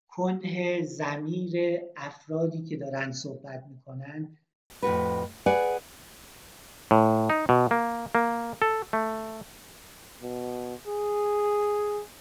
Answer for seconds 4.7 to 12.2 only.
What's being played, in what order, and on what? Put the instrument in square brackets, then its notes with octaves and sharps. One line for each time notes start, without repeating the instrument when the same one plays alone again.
[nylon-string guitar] F2 A2 F#4 B4
G#4 B4 D5 F#5 G#5
[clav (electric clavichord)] A2
D#4
B2
A#3
A#3
A4
A3
[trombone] B2
G#4